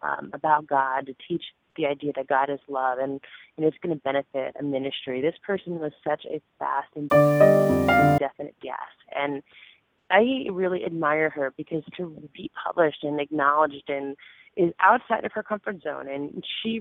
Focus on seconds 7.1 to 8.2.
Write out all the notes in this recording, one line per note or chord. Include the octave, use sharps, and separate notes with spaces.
D3 D5
G3 D#5
F2
F5
D3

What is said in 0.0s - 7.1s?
um, about God to teach the idea that God is love and and it's going to benefit a ministry." This person was such a fast and